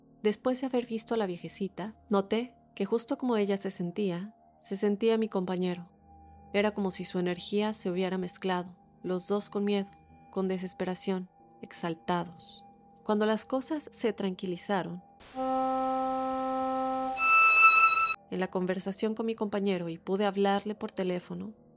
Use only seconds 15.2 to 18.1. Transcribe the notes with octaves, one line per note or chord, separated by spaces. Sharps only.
C4
E6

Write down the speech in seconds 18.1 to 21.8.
en la conversación con mi compañero y pude hablarle por teléfono,